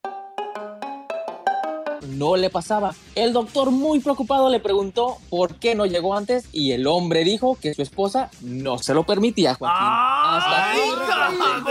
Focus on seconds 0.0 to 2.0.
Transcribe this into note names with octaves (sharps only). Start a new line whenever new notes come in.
G4
G#4
G#3
C#4
E5
F3
G5
D#4
D4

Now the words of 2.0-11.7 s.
no le pasaba. El doctor, muy preocupado, le preguntó por qué no llegó antes. Y el hombre dijo que su esposa no se lo permitía, Joaquín. Hasta ¡Ay, aquí. hija